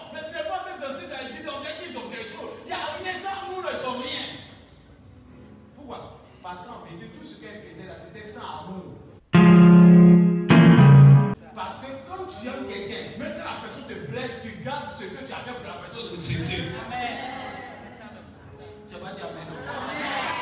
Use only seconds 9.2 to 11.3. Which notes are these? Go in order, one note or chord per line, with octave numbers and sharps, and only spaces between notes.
F3 G#3
E3 F3 A3 A#3 C#4
C#3 G3 G#4